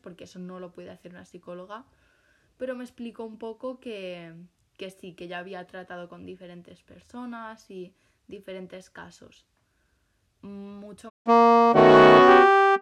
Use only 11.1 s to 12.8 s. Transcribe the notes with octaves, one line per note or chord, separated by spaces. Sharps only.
A#3
D#3 A3 B3 C#4 F#4
G4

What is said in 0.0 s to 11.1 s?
porque eso no lo puede hacer una psicóloga, pero me explicó un poco que que sí, que ya había tratado con diferentes personas y diferentes casos mucho